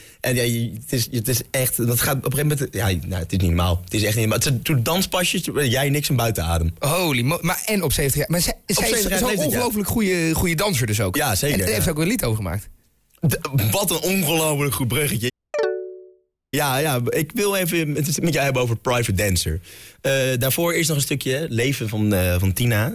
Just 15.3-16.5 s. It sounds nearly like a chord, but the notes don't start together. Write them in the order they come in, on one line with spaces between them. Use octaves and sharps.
D5 A4 F#4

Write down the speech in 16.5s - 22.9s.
Ja, ja, ik wil even het met jou hebben over Private Dancer. Eh, daarvoor eerst nog een stukje leven van, eh, van Tina.